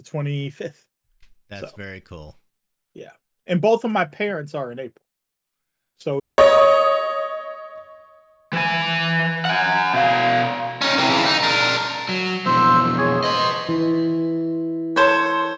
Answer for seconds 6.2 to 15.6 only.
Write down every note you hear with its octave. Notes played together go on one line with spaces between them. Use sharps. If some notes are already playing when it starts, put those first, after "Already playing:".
C#5 D#5
E3 G#5
F#5 G#5
B2 F5
C#4 D#4
C3 E3
C#3 E3
D#4
D4 A#4
F#3
F2 B2 E3 C5 E6
G#4 C#5
B4 C5 D#5
E3
A4 C5 C#5